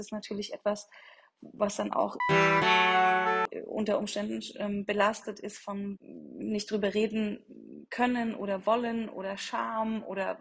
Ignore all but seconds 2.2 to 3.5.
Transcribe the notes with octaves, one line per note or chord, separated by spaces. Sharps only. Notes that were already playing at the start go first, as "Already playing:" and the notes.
Already playing: B5
E3 G3
B5
F#3 A3 A5
F#5
A4